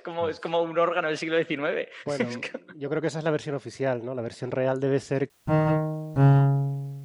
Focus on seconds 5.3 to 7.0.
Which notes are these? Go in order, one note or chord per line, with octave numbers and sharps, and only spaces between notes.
D#3
C#3